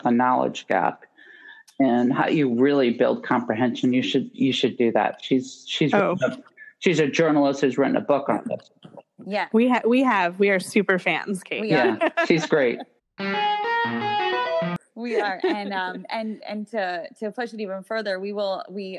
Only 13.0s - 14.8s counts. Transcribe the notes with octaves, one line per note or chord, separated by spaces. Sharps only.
G3
G#4
A#4
A#2
G#4
F#4
B4
E5
F3